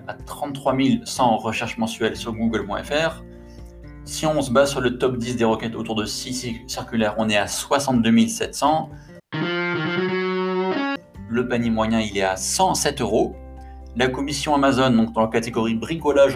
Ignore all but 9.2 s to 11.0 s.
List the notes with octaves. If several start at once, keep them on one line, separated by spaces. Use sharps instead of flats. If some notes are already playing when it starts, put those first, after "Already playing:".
D#3
F3
D#3
F3
F#3
F#3
D#4
C#4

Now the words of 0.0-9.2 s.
à 33 100 recherches mensuelles sur google.fr. Si on se base sur le top 10 des requêtes autour de 6 circulaires, on est à 62 700.